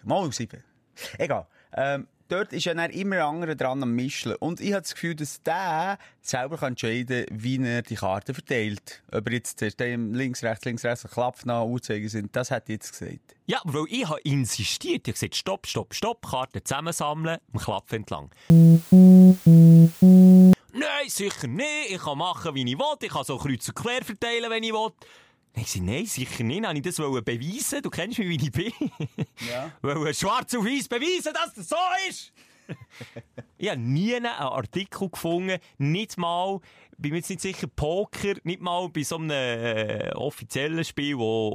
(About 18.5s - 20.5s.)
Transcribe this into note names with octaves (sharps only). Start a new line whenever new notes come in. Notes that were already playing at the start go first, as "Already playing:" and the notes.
Already playing: E3
F#3
E3
F#3